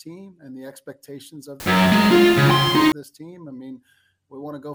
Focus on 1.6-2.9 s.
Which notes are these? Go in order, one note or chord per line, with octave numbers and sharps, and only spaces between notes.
F#2
G#3
F4
C#3
C6
D#4